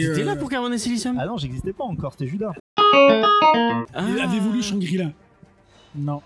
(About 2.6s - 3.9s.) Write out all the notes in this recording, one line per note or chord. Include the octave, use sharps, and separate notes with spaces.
G#4
C#4
A3
G#4
D#4
A#3
A#2